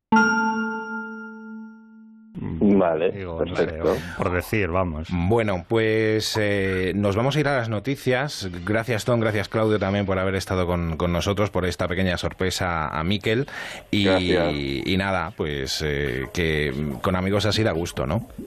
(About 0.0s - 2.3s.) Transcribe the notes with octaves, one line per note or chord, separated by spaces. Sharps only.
A3 F6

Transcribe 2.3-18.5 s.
Vale, perfecto. por decir, vamos. Bueno, pues eh, nos vamos a ir a las noticias. Gracias Tom, gracias Claudio también por haber estado con, con nosotros, por esta pequeña sorpresa a Miquel. Y, y, nada, pues eh, que con amigos así da gusto, ¿no?